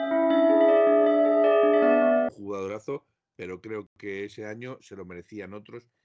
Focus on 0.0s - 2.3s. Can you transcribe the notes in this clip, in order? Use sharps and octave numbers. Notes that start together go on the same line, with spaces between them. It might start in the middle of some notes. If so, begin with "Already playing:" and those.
Already playing: C#4 E5
E4
D4 E5
G#4
E5
G#4 D5
D4
D4 E5
G#4 E5
G#4 D5
D4
E5
B3 D5
B3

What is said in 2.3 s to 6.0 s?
jugadorazo, pero creo que ese año se lo merecían otros